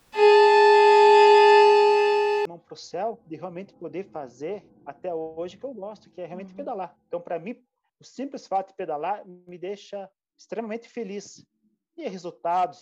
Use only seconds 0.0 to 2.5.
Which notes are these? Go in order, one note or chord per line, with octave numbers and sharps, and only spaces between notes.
G#4 A5